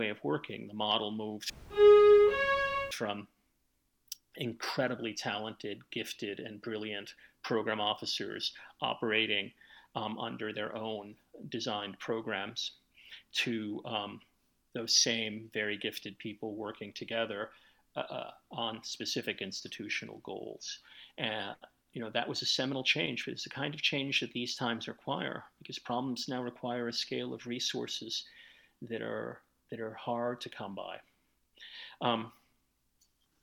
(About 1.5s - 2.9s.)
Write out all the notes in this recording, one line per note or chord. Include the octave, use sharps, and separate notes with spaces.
G#4
C#5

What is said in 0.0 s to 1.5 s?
way of working. The model moved